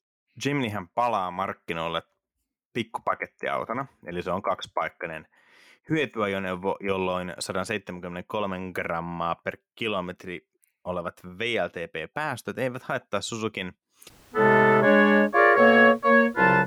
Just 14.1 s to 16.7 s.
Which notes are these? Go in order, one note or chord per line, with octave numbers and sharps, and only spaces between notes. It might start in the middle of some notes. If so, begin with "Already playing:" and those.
A2 C3 G#3 B3 A4
G#3 D4 C#5
F4 G#4 A#4 C#5 D5
B2 A#3 A4 C#5
A#3 C#5
C2 C#3 F#3 F4 B4 A5